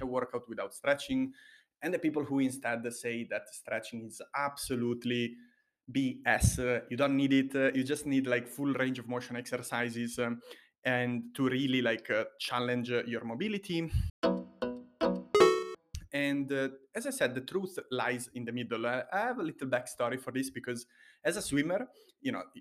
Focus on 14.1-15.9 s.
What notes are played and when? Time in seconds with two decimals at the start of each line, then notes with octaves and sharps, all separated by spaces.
14.23 F#3 B3 E4
14.62 B2
15.01 F#3 B3 E4
15.35 G#4
15.40 E3 F#4 A4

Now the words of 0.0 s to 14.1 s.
a workout without stretching, and the people who instead say that stretching is absolutely BS. Uh, you don't need it. Uh, you just need like full range of motion exercises. Um, and to really like uh, challenge uh, your mobility.